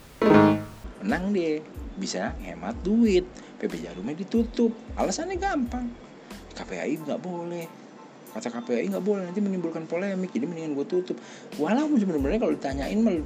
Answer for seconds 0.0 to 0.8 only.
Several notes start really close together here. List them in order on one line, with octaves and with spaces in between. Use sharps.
A3 G#3 D#3 G#2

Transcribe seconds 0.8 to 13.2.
menang deh bisa hemat duit. PB Jarumnya ditutup. Alasannya gampang. KPAI nggak boleh kata KPAI nggak boleh nanti menimbulkan polemik jadi mendingan gue tutup. Walaupun sebenarnya kalau ditanyain